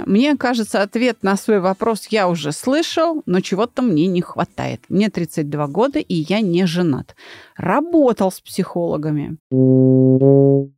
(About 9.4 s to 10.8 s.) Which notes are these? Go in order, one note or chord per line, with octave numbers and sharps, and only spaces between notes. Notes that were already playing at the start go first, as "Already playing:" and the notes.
C3
C#3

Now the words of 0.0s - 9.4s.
Мне кажется, ответ на свой вопрос я уже слышал, но чего-то мне не хватает. Мне 32 года, и я не женат. Работал с психологами.